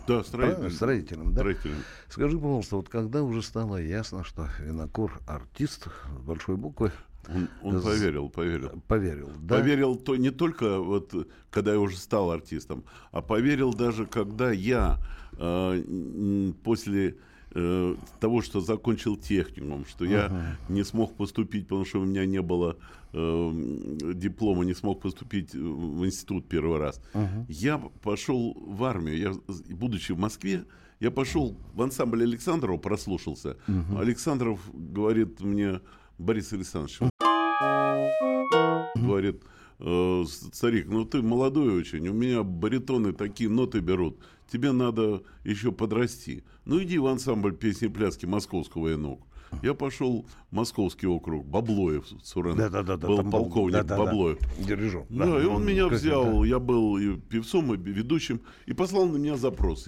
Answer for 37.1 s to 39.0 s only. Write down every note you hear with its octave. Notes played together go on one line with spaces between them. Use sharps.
E4 D5 G#5 C6 D6 D#6
C#3 D#5
C4 C#6
E3 A#4 F#5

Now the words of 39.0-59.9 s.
он говорит, э, старик, ну ты молодой очень, у меня баритоны такие ноты берут, тебе надо еще подрасти. Ну иди в ансамбль песни-пляски Московского военного я пошел в Московский округ, Баблоев, Сурен, да, да, да, был полковник да, да, Баблоев. Да, дирижер. Да, да, и он, он меня взял, да. я был и певцом, и ведущим, и послал на меня запрос.